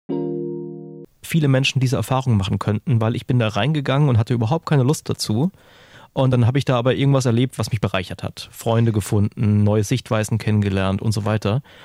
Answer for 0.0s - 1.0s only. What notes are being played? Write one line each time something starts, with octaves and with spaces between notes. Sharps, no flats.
D#3 G3 C#4 F4 A#4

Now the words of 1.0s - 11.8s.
viele Menschen diese Erfahrung machen könnten, weil ich bin da reingegangen und hatte überhaupt keine Lust dazu. Und dann habe ich da aber irgendwas erlebt, was mich bereichert hat. Freunde gefunden, neue Sichtweisen kennengelernt und so weiter.